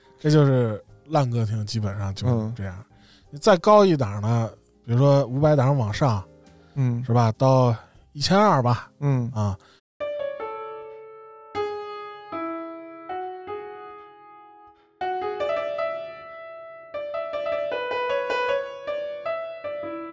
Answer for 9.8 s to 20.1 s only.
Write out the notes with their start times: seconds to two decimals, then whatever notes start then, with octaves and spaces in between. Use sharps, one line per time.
10.00 D5
10.19 C#5
10.40 A4
11.55 G#4
12.32 E4
13.09 F#4
13.47 G#4
15.01 F#4
15.21 G#4
15.40 D5
15.49 E5
15.56 D5
15.78 E5
16.94 D5
17.14 E5
17.33 D5
17.46 E5
17.52 D5
17.72 B4
17.91 B4
18.09 C#5
18.30 B4
18.49 C#5
18.87 D5
19.26 E5
19.64 D5
19.83 E4